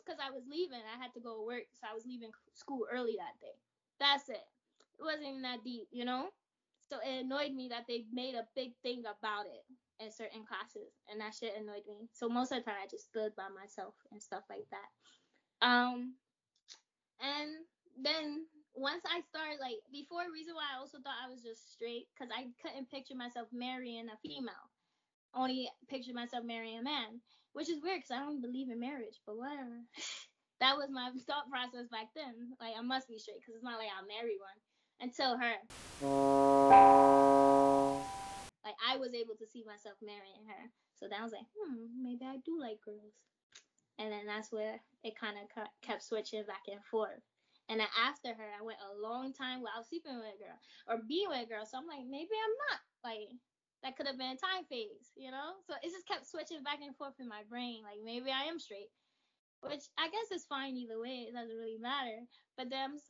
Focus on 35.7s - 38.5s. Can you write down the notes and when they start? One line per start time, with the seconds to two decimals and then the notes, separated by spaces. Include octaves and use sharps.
36.03 C#3
36.70 G5 B5